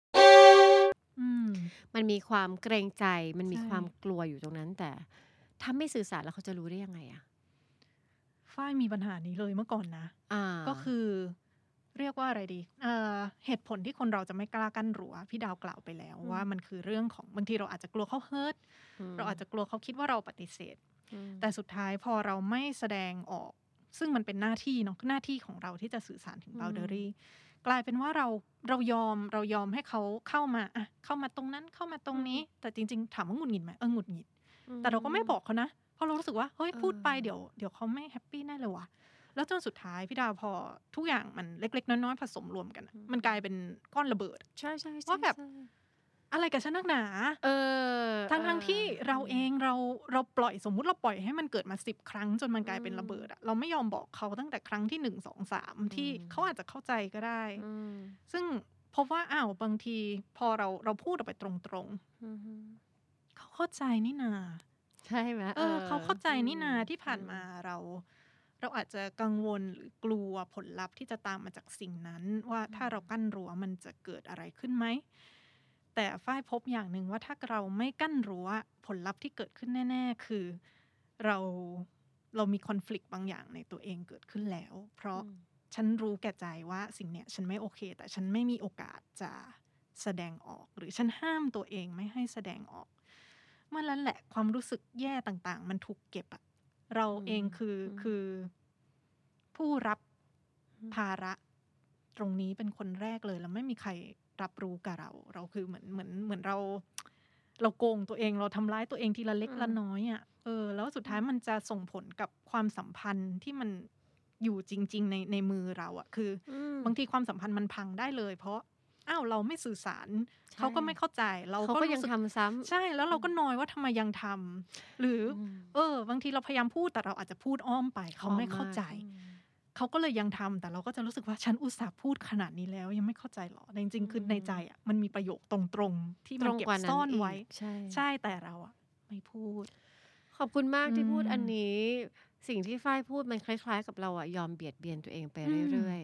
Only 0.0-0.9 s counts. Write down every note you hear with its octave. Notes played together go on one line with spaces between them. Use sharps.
G4 C#5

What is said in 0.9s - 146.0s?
อืมมันมีความเกรงใจมันมีใช่ความกลัวอยู่ตรงนั้น แต่ถ้าไม่สื่อสารแล้วเขาจะรู้ได้ยังไงอะฝ้ายมีปัญหานี้เลยเมื่อก่อนนะอ่าก็คือเรียกว่าอะไรดีเอ่อเหตุผลที่คนเราจะไม่กล้ากั้นรั้วพี่ดาวกล่าวไปแล้วว่ามันคือเรื่องของบางทีเราอาจจะกลัวเขาเฮิร์ตมเราอาจจะกลัวเขาคิดว่าเราปฏิเสธอืมแต่สุดท้ายพอเราไม่แสดงออก ซึ่งมันเป็นหน้าที่เนาะหน้าที่ของเราที่จะสื่อสารถึง boundary กลายเป็นว่าเราเรายอมเรายอมให้เขาเข้ามาอะเข้ามาตรงนั้นเข้ามาตรงนี้ แต่จริง ๆ ถามว่าหงุดหงิดไหมเออหงุดหงิดแต่เราก็ไม่บอกเขานะเพราะเรารู้สึกว่าเฮ้ยเออพูดไปเดี๋ยวเดี๋ยวเขาไม่แฮปปี้แน่เลยว่ะแล้วจนสุดท้ายพี่ดาวพอทุกอย่างมันเล็ก ๆ น้อยๆผสมรวมกันอะมันกลายเป็นก้อนระเบิด ใช่ใช่ใช่ว่าแบบใช่อะไรกับฉันนักหนาเออทั้งทั้งออที่เราเองเราเราปล่อยสมมุติเราปล่อยให้มันเกิดมาสิบครั้งจนมันกลายเป็นระเบิดอะเราไม่ยอมบอกเขาตั้งแต่ครั้งที่หนึ่งสองสามที่อืมเขาอาจจะเข้าใจก็ได้อืมซึ่งพบว่าอ้าวบางทีพอเราเราพูดออกไปตรงอืมๆเขาเข้าใจนี่นาใช่ไหมเออเขาเข้าใจนี่นาที่ผ่านมาเราเราอาจจะกังวลหรือกลัวผลลัพธ์ที่จะตามมาจากสิ่งนั้น ว่าถ้าเรากั้นรั้วมันจะเกิดอะไรขึ้นไหมแต่ฝ้ายพบอย่างหนึ่งว่าถ้าเราไม่กั้นรั้วผลลัพธ์ที่เกิดขึ้นแน่ ๆ คือเรา เรามีคอน FLICT บางอย่างในตัวเองเกิดขึ้นแล้ว เพราะอืม ฉันรู้แก่ใจว่าสิ่งเนี้ยฉันไม่โอเค แต่ฉันไม่มีโอกาสจะแสดงออก หรือฉันห้ามตัวเองไม่ให้แสดงออกเมื่อนั้นแหละความรู้สึกแย่ต่างๆ มันถูกเก็บอะเราเองคืออมคือผู้รับภาระตรงนี้เป็นคนแรกเลย แล้วไม่มีใครรับรู้กับเรา เราคือเหมือนเหมือนเหมือนเราเราโกงตัวเองเราทำร้ายตัวเองทีละเล็กอืมละน้อยอะ่ะเออ แล้วสุดท้ายมันจะส่งผลกับความสัมพันธ์ที่มันอยู่จริง ๆ ในในมือเราอะ่ะ คืออืมบางทีความสัมพันธ์มันพังได้เลย เพราะอ้าวเราไม่สื่อสารใช่เขาก็ไม่เข้าใจ เราเขาก็ก็ยังรู้สึกทำซ้ำใช่แล้วเราก็นอยว่าทำไมยังทำหรืออมเออ บางทีเราพยายามพูดแต่เราอาจจะพูดอ้อมไป เขาไม่เข้าใจเขาก็เลยยังทำแต่เราก็จะรู้สึกว่าฉันอุตส่าห์พูดขนาดนี้แล้ว ยังไม่เข้าใจหรอแต่จริงๆคือในใจอะมันมีประโยคตรงๆ ที่ตมันรงเก็บกว่านั้นซ่อนไว้กใช่ใช่แต่เราอะไม่พูดขอบคุณมากที่พูดอืมอันนี้สิ่งที่ฝ้ายพูดมันคล้ายๆ กับเราอะยอมเบียดเบียนตัวเองไปอืมเรื่อย